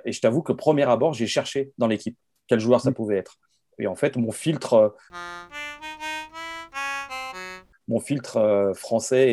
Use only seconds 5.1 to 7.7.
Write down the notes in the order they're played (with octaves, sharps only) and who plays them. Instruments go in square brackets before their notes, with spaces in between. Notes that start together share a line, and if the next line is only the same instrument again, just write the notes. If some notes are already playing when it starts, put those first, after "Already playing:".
[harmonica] F3
D4
D#4
D#4
E4
C#4
C4
F#3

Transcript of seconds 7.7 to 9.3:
mon filtre euh, français